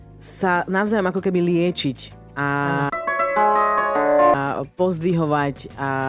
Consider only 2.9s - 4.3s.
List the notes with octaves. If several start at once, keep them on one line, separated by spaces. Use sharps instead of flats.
E5
C#5
E5
G#3
D#5
C#5
D3
F4